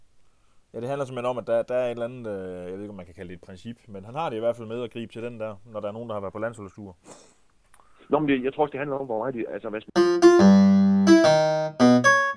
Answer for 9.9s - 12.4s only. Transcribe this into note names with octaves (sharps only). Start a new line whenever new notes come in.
F3
F4
G2
E4
D#3
B2
C#5